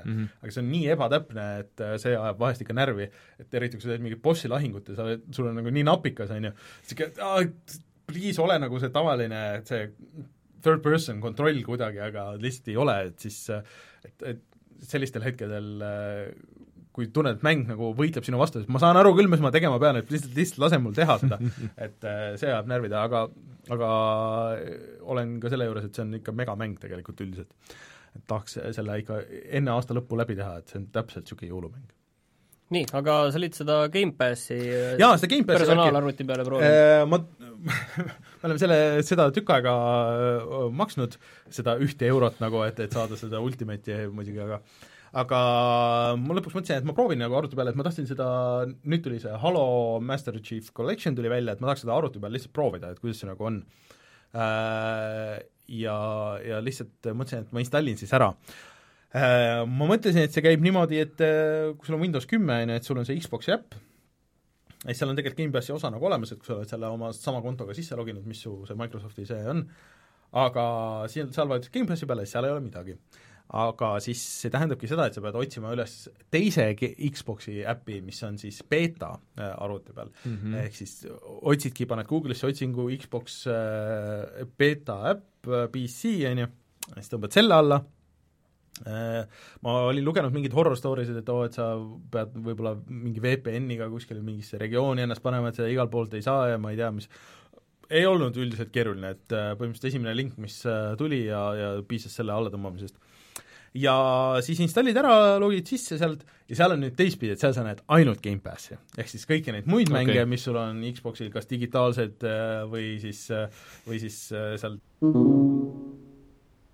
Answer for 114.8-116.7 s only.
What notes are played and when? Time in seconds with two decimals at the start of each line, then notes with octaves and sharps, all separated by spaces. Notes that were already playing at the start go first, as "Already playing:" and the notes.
115.02 D#3
115.14 B2
115.25 C#3